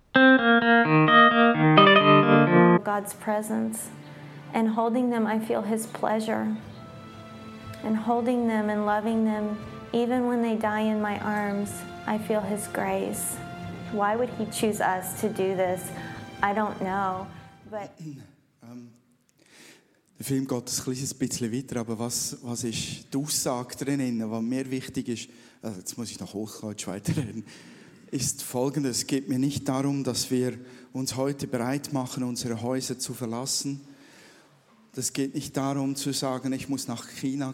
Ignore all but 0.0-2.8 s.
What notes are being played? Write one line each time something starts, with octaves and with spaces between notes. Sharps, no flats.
C4
A#3
A#3
D#3
A#3 D#5
A#3
D#3
G3 D#5
D5
D3 D#5
A#3
F3